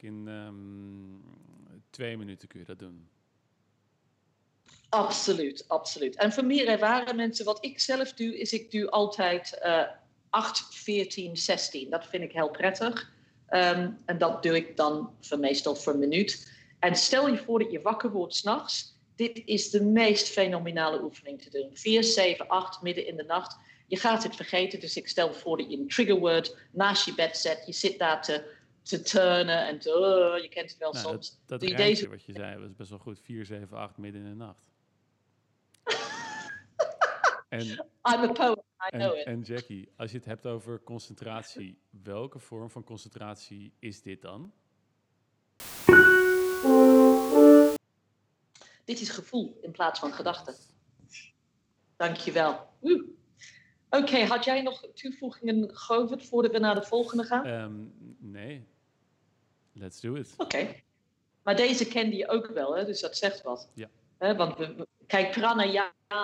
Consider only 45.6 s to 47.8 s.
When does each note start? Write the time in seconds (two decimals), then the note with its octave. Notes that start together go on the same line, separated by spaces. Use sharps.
45.89 F#4 F#6
46.65 C4 A4
47.31 D4 A4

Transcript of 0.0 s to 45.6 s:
in um, twee minuten kun je dat doen. Absoluut, absoluut. En voor meer ervaren mensen, wat ik zelf doe, is ik doe altijd uh, 8, 14, 16. Dat vind ik heel prettig. Um, en dat doe ik dan voor meestal voor een minuut. En stel je voor dat je wakker wordt s'nachts. Dit is de meest fenomenale oefening te doen. 4, 7, 8, midden in de nacht. Je gaat het vergeten, dus ik stel voor dat je een triggerword naast je bed zet. Je zit daar te, te turnen en te, uh, je kent het wel nou, soms. Dat, dat deze... wat je zei was best wel goed. 4, 7, 8, midden in de nacht. en, I'm a poet, I know it. En Jackie, als je het hebt over concentratie, welke vorm van concentratie is dit dan?